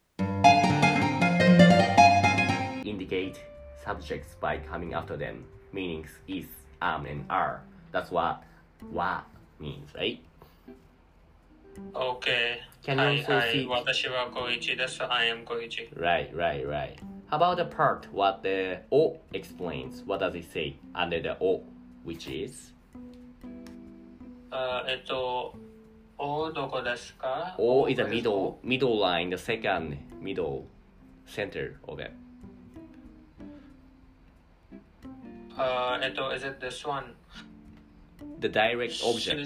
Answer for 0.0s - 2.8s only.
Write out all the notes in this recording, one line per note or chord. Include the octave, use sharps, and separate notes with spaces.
G2
D3 F5 G#5
G5 A#5
D3
F5 G#5
C4
G5 A#5
F3 F5 G#5
C5 D#5
F3
D5 F5
G2 F5
D#5 G5
G2 F5 G#5
C4 F5 G#5
G#5
C4 G5 A#5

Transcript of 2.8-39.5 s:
Indicate subjects by coming after them. Meanings is, am, and are. That's what what means, right? OK。Can you はい also はい。see- 私は小一です。I am 小一。Right, right, right. How about the part what the O explains? What does it say under the O, which is? あえっと、おどこですか O is the middle middle line, the second middle center of it. あえっと、is it this one? The direct 寿 object.